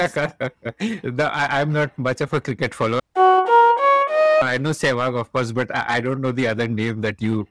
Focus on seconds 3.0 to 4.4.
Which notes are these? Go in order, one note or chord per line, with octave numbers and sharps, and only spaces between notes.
F#4
A#4
C#5
D#5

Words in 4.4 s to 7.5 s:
I know Sehwag, of course, but I, I, don't know the other name that you